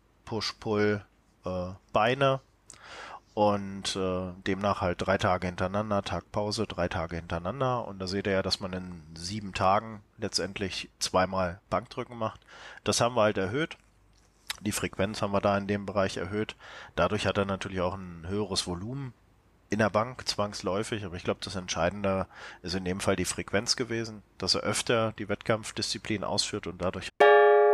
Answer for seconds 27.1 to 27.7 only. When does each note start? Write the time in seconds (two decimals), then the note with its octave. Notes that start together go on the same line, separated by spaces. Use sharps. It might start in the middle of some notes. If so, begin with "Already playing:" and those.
27.20 G#4 D5 F5 G#5